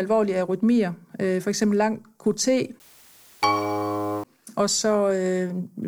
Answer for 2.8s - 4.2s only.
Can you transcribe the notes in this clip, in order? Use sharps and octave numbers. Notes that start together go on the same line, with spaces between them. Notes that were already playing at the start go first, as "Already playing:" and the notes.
G#2 G#5 C#6